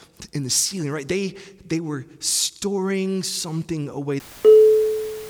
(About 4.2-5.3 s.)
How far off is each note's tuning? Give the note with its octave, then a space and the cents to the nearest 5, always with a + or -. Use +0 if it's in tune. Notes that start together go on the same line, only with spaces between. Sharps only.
A4 -25